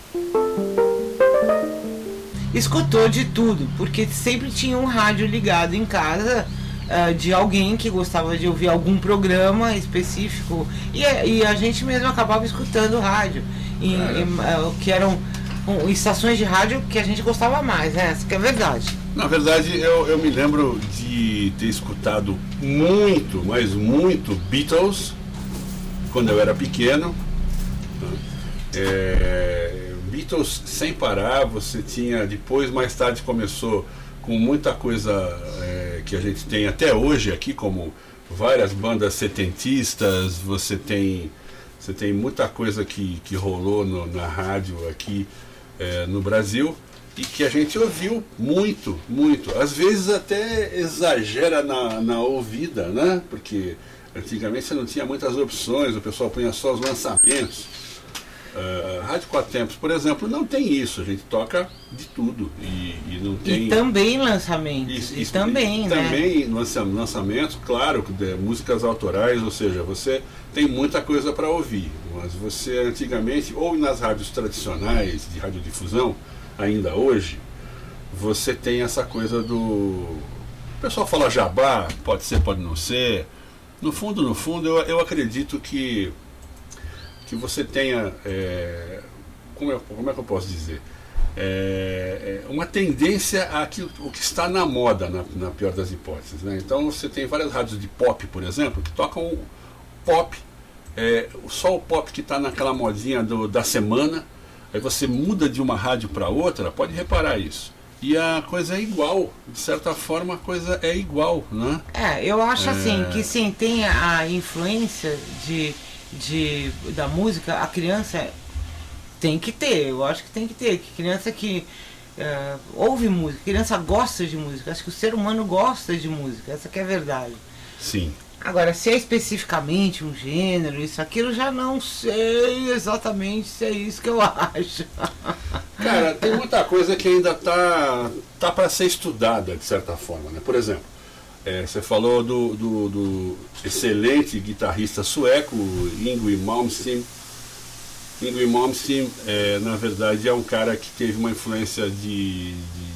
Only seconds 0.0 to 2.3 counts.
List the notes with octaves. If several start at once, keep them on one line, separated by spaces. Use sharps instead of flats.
F4
C4 A4
G3
G4 A#4
A3
G4 C5
D5
A3
D#5
D#4
A3
G4